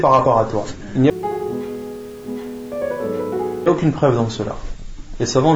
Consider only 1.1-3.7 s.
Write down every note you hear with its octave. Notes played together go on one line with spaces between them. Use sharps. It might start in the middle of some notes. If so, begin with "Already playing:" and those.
Already playing: G#2 F3 A3 F#4
G#4
F#4
G#4
B2 G#3 B3
B2 G#3 B3
D5
C#5
B4
G#2 F#3 B3 A4
B4
F#4
G#4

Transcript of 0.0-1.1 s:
par rapport à toi. Il n'y